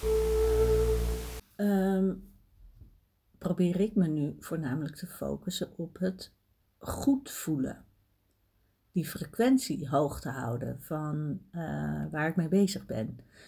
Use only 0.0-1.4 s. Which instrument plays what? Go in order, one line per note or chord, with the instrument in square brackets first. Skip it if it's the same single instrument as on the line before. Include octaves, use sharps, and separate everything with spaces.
[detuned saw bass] A#1 [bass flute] A4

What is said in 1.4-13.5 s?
um, probeer ik me nu voornamelijk te focussen op het goed voelen. Die frequentie hoog te houden van uh, waar ik mee bezig ben.